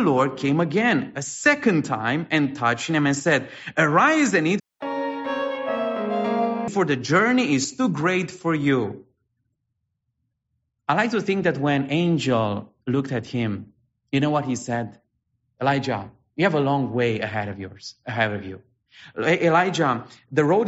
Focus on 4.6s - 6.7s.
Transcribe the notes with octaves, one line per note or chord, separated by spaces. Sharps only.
C#4 A#4
C4 C#5
A#3 E5
G#3
F5
A#3